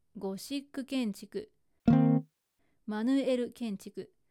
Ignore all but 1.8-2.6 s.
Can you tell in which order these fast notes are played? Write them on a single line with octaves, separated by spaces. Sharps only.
A#3 D#3 C4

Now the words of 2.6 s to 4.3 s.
マヌエル建築、